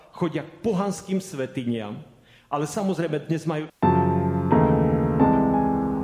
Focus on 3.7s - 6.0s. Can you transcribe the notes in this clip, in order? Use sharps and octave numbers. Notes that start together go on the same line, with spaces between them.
F#2 C#3 F3 A5
D#2 C#3 E3 A3 A#5
C2 C3 E3 G#3 A5
G#5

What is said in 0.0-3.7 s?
chodia k pohanským svetiniam, ale samozrejme dnes majú